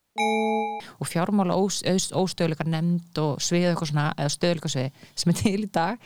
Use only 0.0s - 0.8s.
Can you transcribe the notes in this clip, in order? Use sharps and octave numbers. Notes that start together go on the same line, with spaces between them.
A3 G#5 D7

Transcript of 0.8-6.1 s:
og fjármála óstöðuleikar nefnd og svið eitthvað svona, eða stöðuleikasvið sem er til í dag,